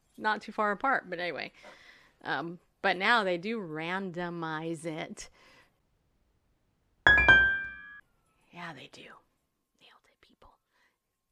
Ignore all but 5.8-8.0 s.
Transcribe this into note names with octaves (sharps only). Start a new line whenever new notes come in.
G#6
D7
G6